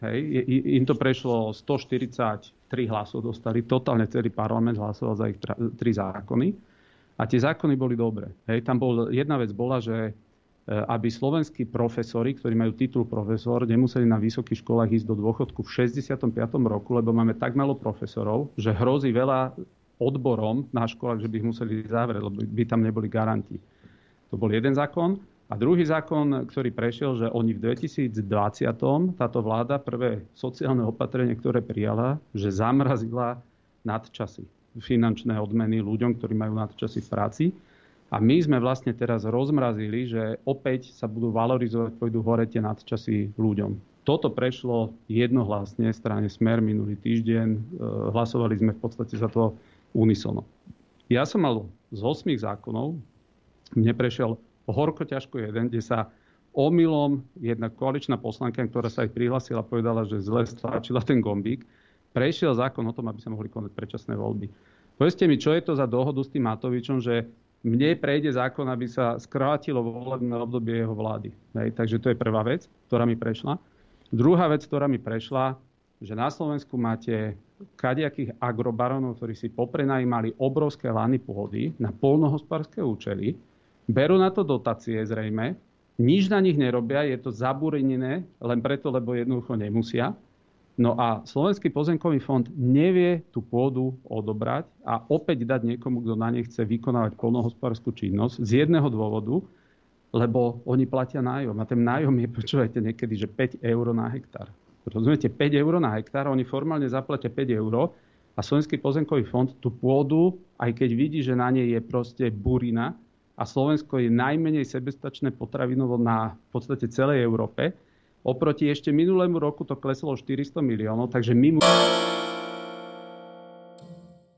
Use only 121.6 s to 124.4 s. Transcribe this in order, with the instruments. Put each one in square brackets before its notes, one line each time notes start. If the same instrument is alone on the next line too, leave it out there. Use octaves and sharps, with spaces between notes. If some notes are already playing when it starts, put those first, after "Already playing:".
[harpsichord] F3 A#3 C#4 D4 E4 C#5